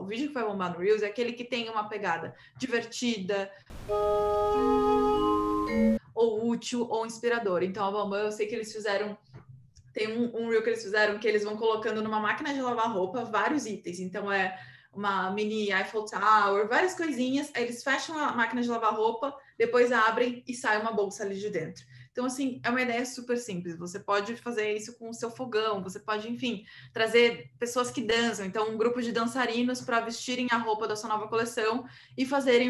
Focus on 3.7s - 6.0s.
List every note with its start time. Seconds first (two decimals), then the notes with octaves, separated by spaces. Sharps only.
3.89 G#4 D#5
4.54 C4 A#4
5.13 D#4 C6
5.67 A3 A#4 C#5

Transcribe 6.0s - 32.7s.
ou útil, ou inspiradora. Então, a Bambam, eu sei que eles fizeram tem um, um reel que eles fizeram que eles vão colocando numa máquina de lavar roupa vários itens. Então é uma mini Eiffel Tower, várias coisinhas. Aí eles fecham a máquina de lavar roupa, depois abrem e sai uma bolsa ali de dentro. Então, assim, é uma ideia super simples. Você pode fazer isso com o seu fogão, você pode, enfim, trazer pessoas que dançam. Então, um grupo de dançarinos para vestirem a roupa da sua nova coleção e fazerem